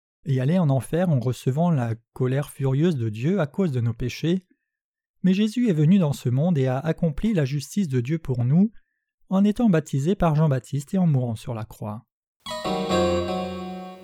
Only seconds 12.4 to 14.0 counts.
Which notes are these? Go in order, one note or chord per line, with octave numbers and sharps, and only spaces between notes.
D#5 B5 C#6
D#3 F#3 G3
F2 F#3 D#4 C5 C#5
F#3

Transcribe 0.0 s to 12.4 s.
et aller en enfer en recevant la colère furieuse de Dieu à cause de nos péchés, mais Jésus est venu dans ce monde et a accompli la justice de Dieu pour nous en étant baptisé par Jean-Baptiste et en mourant sur la croix.